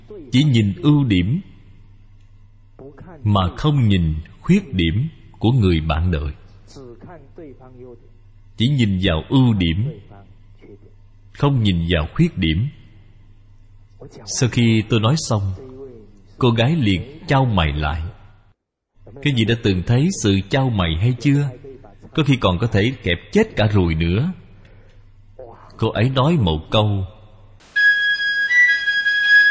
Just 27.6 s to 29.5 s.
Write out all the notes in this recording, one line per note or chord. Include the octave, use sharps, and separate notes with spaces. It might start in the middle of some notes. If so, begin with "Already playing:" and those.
G#6
B6
G#6
G#6
G#6
G#6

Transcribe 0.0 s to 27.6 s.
Chỉ nhìn ưu điểm Mà không nhìn khuyết điểm Của người bạn đời. Chỉ nhìn vào ưu điểm, Không nhìn vào khuyết điểm. Sau khi tôi nói xong, Cô gái liền trao mày lại. Cái gì đã từng thấy sự trao mày hay chưa? Có khi còn có thể kẹp chết cả ruồi nữa. Cô ấy nói một câu,